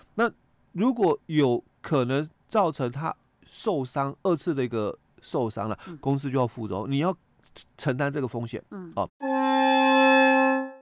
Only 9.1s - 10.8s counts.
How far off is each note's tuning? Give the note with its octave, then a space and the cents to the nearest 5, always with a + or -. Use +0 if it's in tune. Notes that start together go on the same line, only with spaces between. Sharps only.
C4 +25 A5 -30